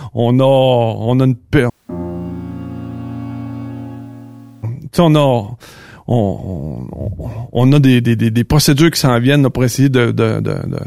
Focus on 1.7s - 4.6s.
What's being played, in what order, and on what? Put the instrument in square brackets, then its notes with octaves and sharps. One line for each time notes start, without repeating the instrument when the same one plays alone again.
[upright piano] F2 F3 [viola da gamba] A#2 C#4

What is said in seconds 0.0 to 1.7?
On a on a une